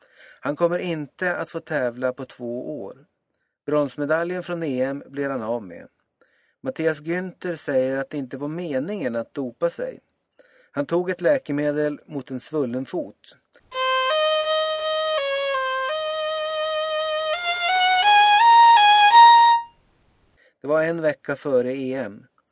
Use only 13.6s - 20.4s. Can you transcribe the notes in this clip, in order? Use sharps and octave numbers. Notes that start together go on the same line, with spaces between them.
C5
D#5
D#5
D#5
C#5
C5
D#5
F5
F#5
G#5
A#5
G#5
A#5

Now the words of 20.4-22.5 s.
Det var en vecka före EM.